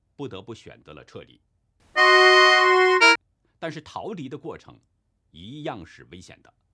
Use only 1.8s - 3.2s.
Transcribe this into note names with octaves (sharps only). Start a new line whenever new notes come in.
F#4 D#5 C6
E4 A#4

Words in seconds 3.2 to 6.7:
但是逃离的过程一样是危险的，